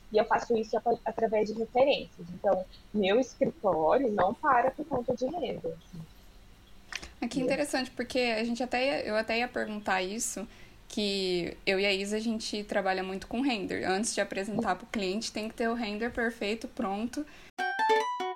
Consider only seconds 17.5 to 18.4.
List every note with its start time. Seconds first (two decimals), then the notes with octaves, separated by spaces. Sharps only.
17.59 F#4 G5
17.79 A5
17.89 A4 D5
17.96 A5
18.00 B5
18.20 F#4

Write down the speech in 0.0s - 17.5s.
e eu faço isso at- através de referências. Então, meu escritório não para por conta de renda. assim. É que interessante, porque a gente até ia- eu até ia perguntar isso, que eu e a Isa a gente trabalha muito com render. Antes de apresentar para o cliente, tem que ter o render perfeito, pronto.